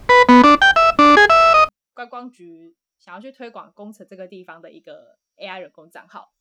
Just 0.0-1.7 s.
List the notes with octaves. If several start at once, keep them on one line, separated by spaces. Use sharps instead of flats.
B4
B3
D4
G5
E5
D4
G#4
E5
D#5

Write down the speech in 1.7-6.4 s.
观光局想要去推广工程这个地方的一个 AI 人工账号。